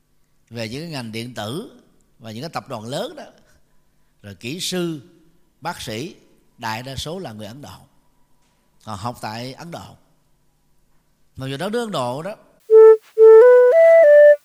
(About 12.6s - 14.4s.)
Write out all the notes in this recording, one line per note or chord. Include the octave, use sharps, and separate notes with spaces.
A4
A4
B4
E5
D5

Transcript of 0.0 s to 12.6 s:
về những cái ngành điện tử và những cái tập đoàn lớn đó. Rồi kỹ sư, bác sĩ, đại đa số là người Ấn Độ. Họ học tại Ấn Độ. Mà dù đó nước Ấn Độ đó,